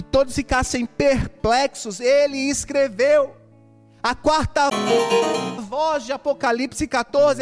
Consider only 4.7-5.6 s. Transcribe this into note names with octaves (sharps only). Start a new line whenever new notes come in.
C#2 B2 D5 E5 C6 C#6
G3 A#3 B3 C#4 E4 F#4
G4 A#4 A5 C6
G3 F4 A#4 B4 G#5
A2 D#4 F#4
B1 C4 G#5 C6